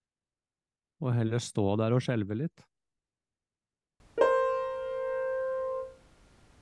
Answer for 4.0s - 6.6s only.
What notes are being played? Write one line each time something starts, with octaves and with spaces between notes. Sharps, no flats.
A#4 C5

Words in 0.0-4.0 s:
og heller stå der og skjelve litt?